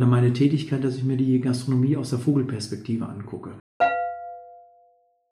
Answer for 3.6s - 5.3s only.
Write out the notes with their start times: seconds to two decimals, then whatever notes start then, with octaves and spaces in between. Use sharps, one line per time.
3.80 B4 F5